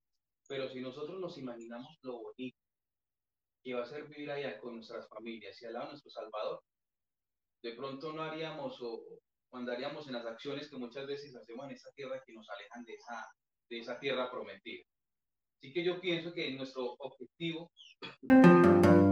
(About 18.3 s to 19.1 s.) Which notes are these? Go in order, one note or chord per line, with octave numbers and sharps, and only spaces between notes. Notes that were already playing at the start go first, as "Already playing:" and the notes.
Already playing: C4
F3
G2
G2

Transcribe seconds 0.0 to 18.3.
Pero si nosotros nos imaginamos lo bonito que va a ser vivir allá con nuestras familias y al lado de nuestro Salvador, de pronto no haríamos o, andaríamos en las acciones que muchas veces hacemos en esa tierra que nos alejan de esa, de esa tierra prometida. Así que yo pienso que nuestro objetivo